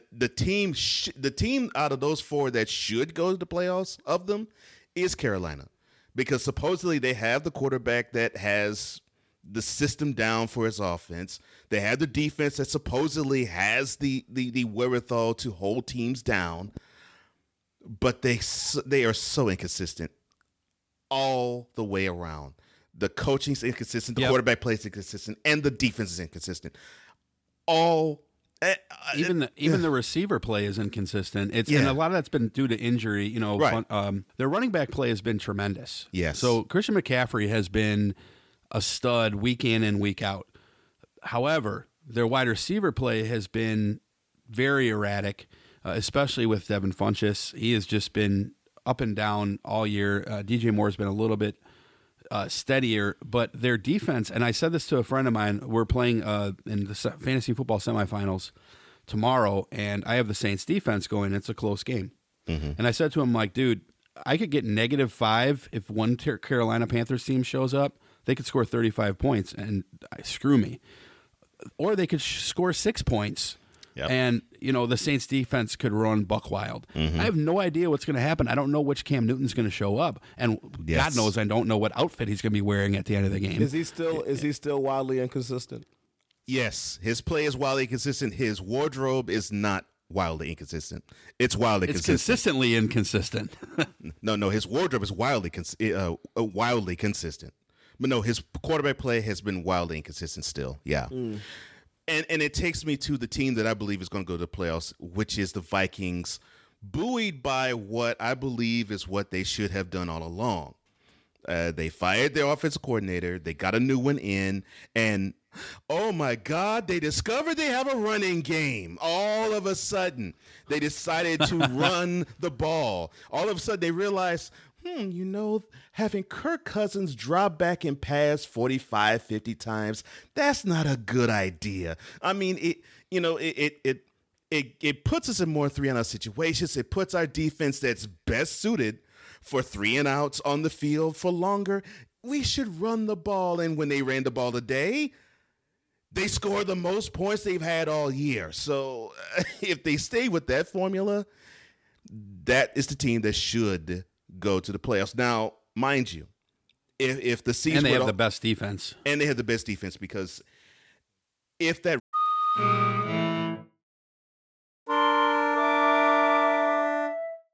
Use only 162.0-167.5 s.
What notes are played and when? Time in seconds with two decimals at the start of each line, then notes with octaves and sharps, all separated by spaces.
162.14 D#6
162.56 A#2 G3 G#3
163.06 A2 E3
164.89 D4 A#4 C6
165.56 A#4 E5 D6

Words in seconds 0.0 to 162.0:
The team, sh- the team out of those four that should go to the playoffs of them is Carolina, because supposedly they have the quarterback that has the system down for his offense. They have the defense that supposedly has the the, the wherewithal to hold teams down, but they they are so inconsistent all the way around. The coaching's inconsistent, the Yep. quarterback plays inconsistent, and the defense is inconsistent. All eh, uh, even the even the receiver play is inconsistent. It's Yeah. and a lot of that's been due to injury. You know, Right. fun- um, their running back play has been tremendous. Yes. So Christian McCaffrey has been a stud week in and week out. However, their wide receiver play has been very erratic, uh, especially with Devin Funchess. He has just been up and down all year. Uh, DJ Moore has been a little bit uh, steadier, but their defense, and I said this to a friend of mine, we're playing uh, in the fantasy football semifinals tomorrow, and I have the Saints defense going. It's a close game. And I said to him, like, dude, I could get negative five if one Car- Carolina Panthers team shows up. They could score 35 points and uh, screw me. Or they could sh- score six points. Yep. And, you know, the Saints defense could run buck wild. Mhm. I have no idea what's going to happen. I don't know which Cam Newton's going to show up. And Yes. God knows I don't know what outfit he's going to be wearing at the end of the game. Is he still is he still wildly inconsistent? Yes, his play is wildly inconsistent. His wardrobe is not wildly inconsistent. It's wildly It's consistent. consistently inconsistent. no, no, his wardrobe is wildly cons- uh, uh, wildly consistent. But no, his quarterback play has been wildly inconsistent still. Yeah. And and it takes me to the team that I believe is going to go to the playoffs, which is the Vikings, buoyed by what I believe is what they should have done all along. Uh, they fired their offensive coordinator. They got a new one in, and oh my God, they discovered they have a running game. All of a sudden, they decided to run the ball. All of a sudden, they realized, hmm, you know, having Kirk Cousins drop back and pass 45, 50 times, that's not a good idea. I mean, it, you know, it, it, it, it, it puts us in more three and out situations. It puts our defense that's best suited for three and outs on the field for longer. We should run the ball. And when they ran the ball today, they scored the most points they've had all year. So if they stay with that formula, that is the team that should go to the playoffs. Now, mind you, if, if the season and they have the best defense. and they have the best defense because if that